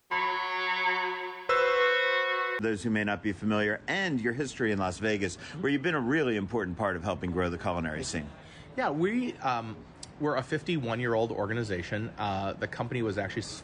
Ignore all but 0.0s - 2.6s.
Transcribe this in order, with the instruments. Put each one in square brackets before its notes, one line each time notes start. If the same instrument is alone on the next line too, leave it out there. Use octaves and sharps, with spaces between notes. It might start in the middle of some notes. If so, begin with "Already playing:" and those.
[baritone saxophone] F#3 [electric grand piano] B5
[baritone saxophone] F#4 [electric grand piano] B4 C5 E6